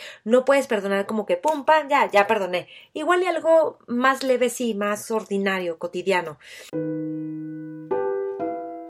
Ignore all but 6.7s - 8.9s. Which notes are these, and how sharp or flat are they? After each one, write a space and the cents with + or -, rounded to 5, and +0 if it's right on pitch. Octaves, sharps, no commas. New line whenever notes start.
D#3 +0 B4 +0
G4 +5 B4 +0 A5 -10
E4 +0 B4 +0 F5 -25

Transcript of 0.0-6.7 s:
No puedes perdonar como que pum, pam, ya, ya perdoné. Igual y algo más leve, sí, más ordinario, cotidiano.